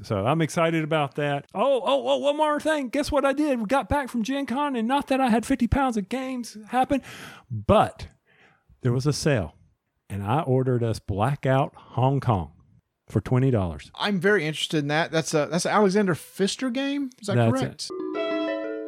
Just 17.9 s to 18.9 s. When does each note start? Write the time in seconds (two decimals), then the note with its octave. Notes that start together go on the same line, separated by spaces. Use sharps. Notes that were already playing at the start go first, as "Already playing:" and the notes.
Already playing: E4 F#4
18.00 D#4
18.15 G#4 E5
18.31 D#4
18.48 C#5
18.64 A4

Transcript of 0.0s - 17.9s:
So I'm excited about that. Oh, oh, oh, one more thing. Guess what I did? We got back from Gen Con, and not that I had 50 pounds of games happen, but there was a sale, and I ordered us Blackout Hong Kong for $20. I'm very interested in that. That's a that's an Alexander Pfister game. Is that That's correct?